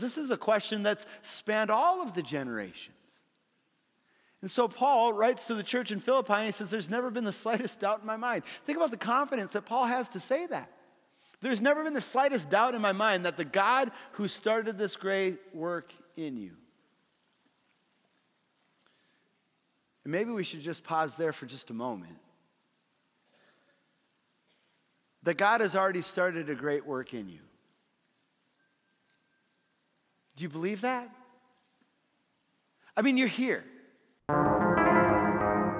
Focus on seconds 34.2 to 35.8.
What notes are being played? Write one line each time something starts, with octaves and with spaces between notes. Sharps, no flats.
D3 F3
G#2
F3
G#2 E4
F4
F3 E4
G#2
F3
G#2 D#4
F3